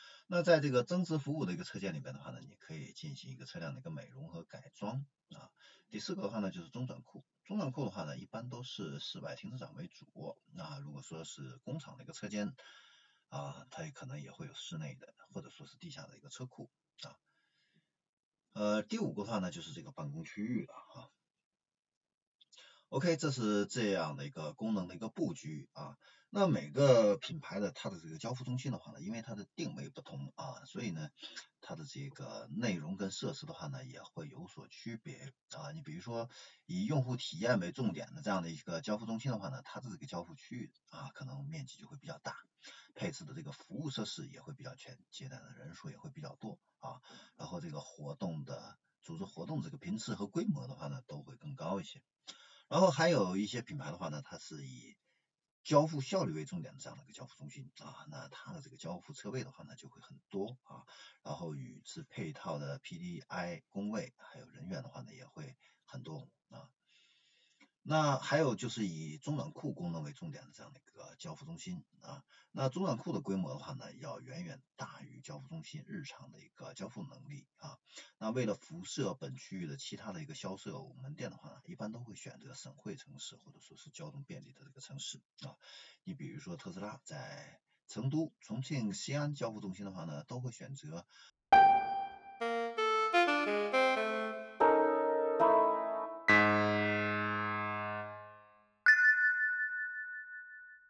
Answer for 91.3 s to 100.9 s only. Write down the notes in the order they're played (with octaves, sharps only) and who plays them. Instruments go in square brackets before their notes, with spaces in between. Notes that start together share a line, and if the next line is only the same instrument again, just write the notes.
[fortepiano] G5
[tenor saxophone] A#3
A4
F4
D4
G#3
C4
A3
[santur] C#4 D#4 A4 A#4
A3 D#4 E4
[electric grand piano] G#2 B6
[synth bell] F#6 A6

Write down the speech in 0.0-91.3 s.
那在这个增值服务的一个车间里边的话呢，你可以进行一个车辆的一个美容和改装啊。第四个的话呢，就是中转库。中转库的话呢，一般都是室外停车场为主。那如果说是工厂的一个车间。啊，它也可能也会有室内的，或者说是地下的一个车库啊。呃，第五个的话呢，就是这个办公区域了啊。OK，这是这样的一个功能的一个布局啊。那每个品牌的它的这个交付中心的话呢，因为它的定位不同啊，所以呢，它的这个内容跟设施的话呢，也会有所区别啊。你比如说以用户体验为重点的这样的一个交付中心的话呢，它的这个交付区域啊，可能面积就会比较大，配置的这个服务设施也会比较全，接待的人数也会比较多啊。然后这个活动的组织活动这个频次和规模的话呢，都会更高一些。然后还有一些品牌的话呢，它是以交付效率为重点的这样的一个交付中心啊，那它的这个交付车位的话呢就会很多啊，然后与之配套的 PDI 工位还有人员的话呢也会 很多啊。那还有就是以中转库功能为重点的这样的一个交付中心啊，那中转库的规模的话呢，要远远大于交付中心日常的一个交付能力啊。那为了辐射本区域的其他的一个销售门店的话呢，一般都会选择省会城市或者说是交通便利的这个城市啊。你比如说特斯拉在成都、重庆、西安交付中心的话呢，都会选择